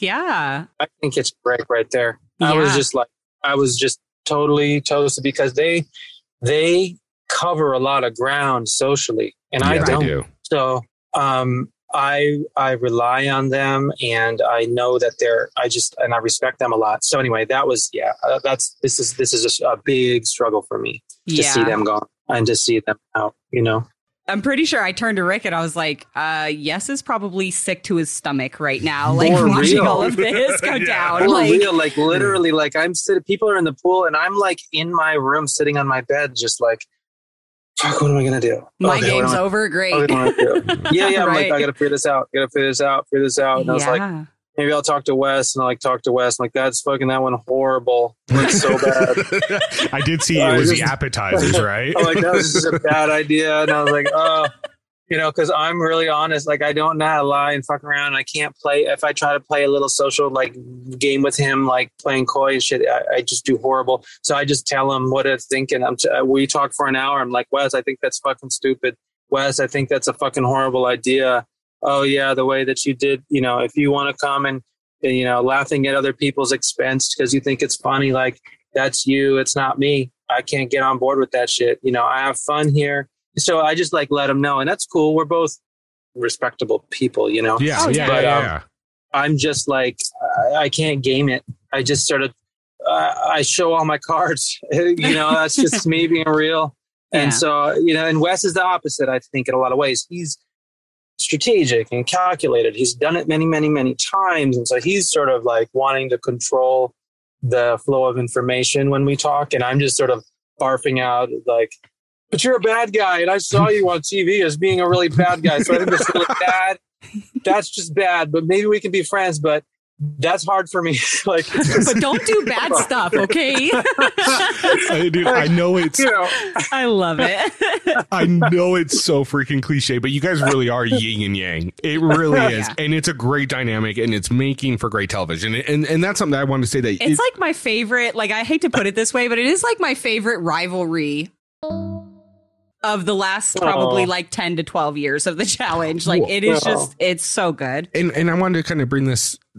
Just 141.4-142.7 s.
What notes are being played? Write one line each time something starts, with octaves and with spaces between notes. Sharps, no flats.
D#4
G2 E4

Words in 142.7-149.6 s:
of the last probably Oh. like 10 to 12 years of the challenge. Like it is Oh. just it's so good. and and I wanted to kind of bring this